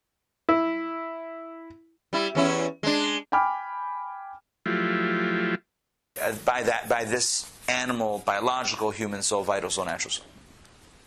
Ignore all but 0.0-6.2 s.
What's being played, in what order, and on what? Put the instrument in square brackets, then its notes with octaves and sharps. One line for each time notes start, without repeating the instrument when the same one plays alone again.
[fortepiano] E4
[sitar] G3 E4
E2 C#4 E4
G#3 D4
[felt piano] G5 G#5 B5 D6 F6
[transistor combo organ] F3 F#3 A3 E4 F4 G4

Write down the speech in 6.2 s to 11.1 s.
uh, by that by this animal biological human soul vital soul natural soul.